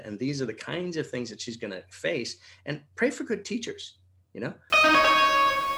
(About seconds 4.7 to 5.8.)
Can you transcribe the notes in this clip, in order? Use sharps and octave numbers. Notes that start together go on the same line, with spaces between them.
D#5
D#4
C#5
C#5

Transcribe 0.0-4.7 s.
And these are the kinds of things that she's going to face. And pray for good teachers, you know,